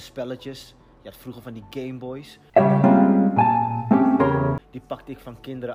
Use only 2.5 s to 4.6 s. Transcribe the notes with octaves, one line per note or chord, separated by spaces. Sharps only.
C#3 G3 G4 C#5 E5
G3 G#3 A#3 C4 C#4 F4
A#2 G#5 A5
A3 C4 C#4 G4
E2 C#3 G4 A#4 C#5 C6